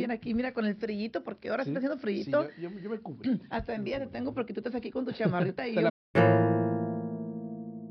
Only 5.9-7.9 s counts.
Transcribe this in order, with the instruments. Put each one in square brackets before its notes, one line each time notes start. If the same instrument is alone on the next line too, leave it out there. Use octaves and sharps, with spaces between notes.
[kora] A2 E3 F3 A#3